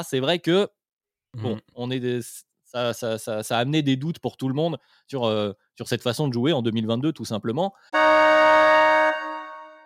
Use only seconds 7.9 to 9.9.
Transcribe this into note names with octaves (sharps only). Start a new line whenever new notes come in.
D#4 C#5 F#5 A#5